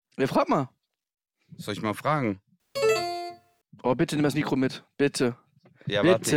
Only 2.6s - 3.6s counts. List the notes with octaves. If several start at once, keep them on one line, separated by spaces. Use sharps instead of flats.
C#5
A4
E5
F4